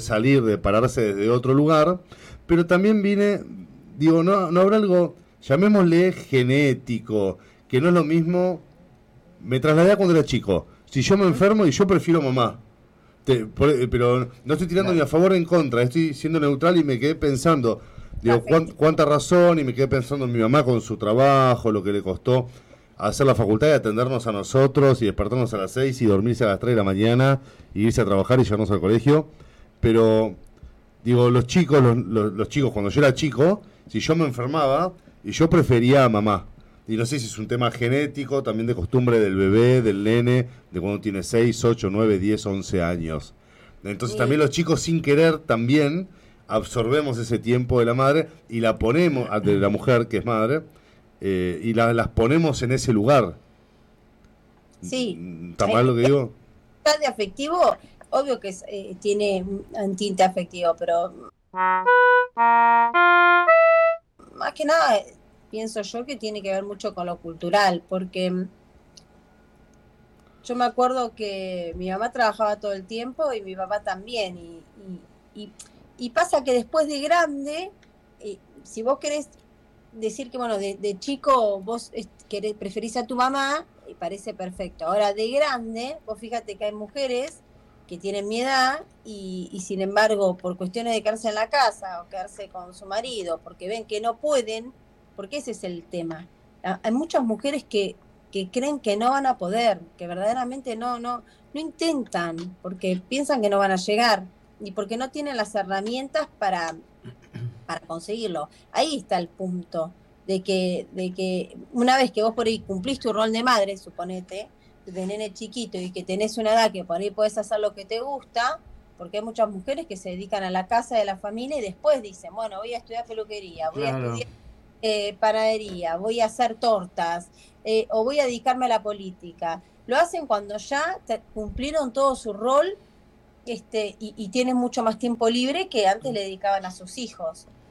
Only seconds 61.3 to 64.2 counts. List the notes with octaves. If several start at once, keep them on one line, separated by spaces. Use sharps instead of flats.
F#3
B4
A#3
F4
E5